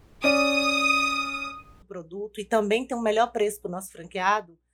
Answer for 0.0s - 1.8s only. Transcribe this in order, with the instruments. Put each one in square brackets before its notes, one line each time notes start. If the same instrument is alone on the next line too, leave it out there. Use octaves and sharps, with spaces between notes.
[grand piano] C#4 D5 [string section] D#6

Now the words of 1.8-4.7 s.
produto e também ter um melhor preço para o nosso franqueado,